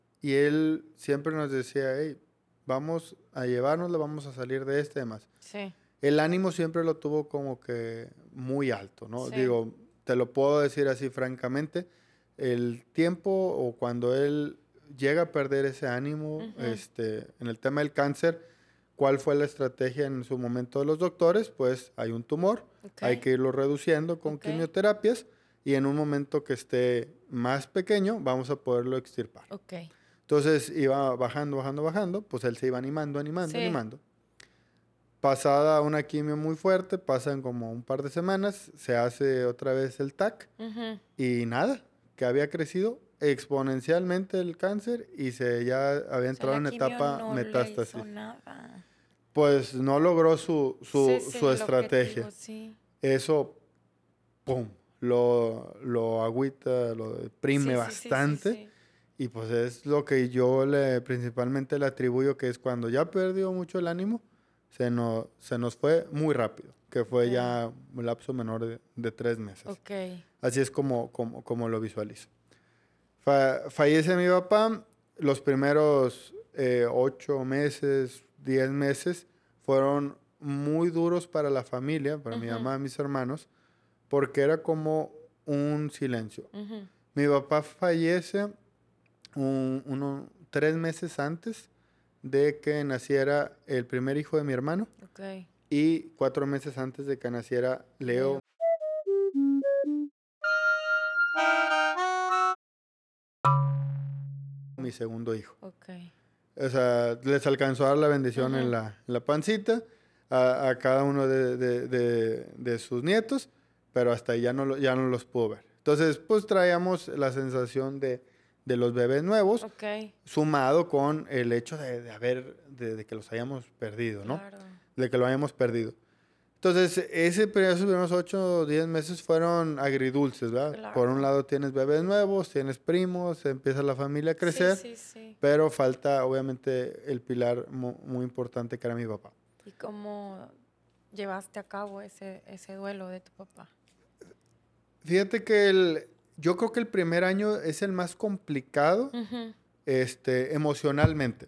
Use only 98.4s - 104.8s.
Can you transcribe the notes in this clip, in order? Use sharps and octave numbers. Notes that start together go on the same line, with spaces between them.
E5
D#5
G4
C#4
C#5
D4
D#5 F6
D#4 E4 G5
D#4 G5
F#4
F#4 E6
C#3 B5 D6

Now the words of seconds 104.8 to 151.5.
mi segundo hijo. O sea, les alcanzó a dar la bendición en, Ujú. la, en la pancita a, a cada uno de, de- de- de sus nietos, pero hasta ahí ya no, ya no los pudo ver. Entonces, pues traíamos la sensación de, de los bebés nuevos, Ok. sumado con el hecho de, de haber, de, de que los hayamos perdido, ¿no? Claro. De que lo hayamos perdido. Entonces, ese, esos primeros 8 o 10 meses fueron agridulces, ¿verdad? Claro. Por un lado tienes bebés nuevos, tienes primos, empieza la familia a crecer. Sí, sí, sí. Pero falta, obviamente, el pilar mu- muy importante que era mi papá. ¿Y cómo llevaste a cabo ese, ese duelo de tu papá? Fíjate que el, yo creo que el primer año es el más complicado este, emocionalmente.